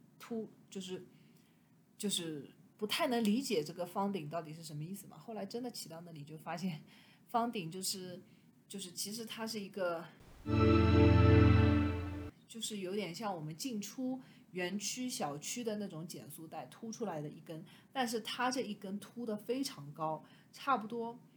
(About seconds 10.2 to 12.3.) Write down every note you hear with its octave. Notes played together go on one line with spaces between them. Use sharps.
F2 A2 A3 D4 E6